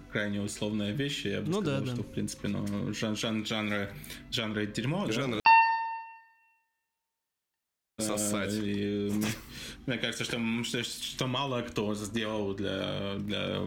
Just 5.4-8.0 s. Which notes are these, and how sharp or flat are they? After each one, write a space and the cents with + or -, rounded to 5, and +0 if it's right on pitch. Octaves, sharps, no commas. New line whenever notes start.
A#5 -45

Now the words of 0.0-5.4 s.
крайне условная вещь. Я бы ну, сказал, да, что, да. в принципе, ну, жан жан жанры, жанры дерьмо. Жанры